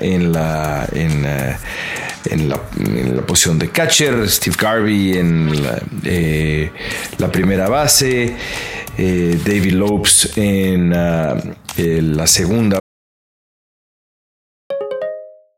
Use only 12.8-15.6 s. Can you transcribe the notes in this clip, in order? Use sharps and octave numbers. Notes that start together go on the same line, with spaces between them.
C#5
G#4
C5
D#5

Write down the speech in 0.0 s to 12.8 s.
en la... En, uh, en la, en la, posición de catcher, Steve Garvey en la, eh, la primera base, eh, David Lopes en uh, eh, la segunda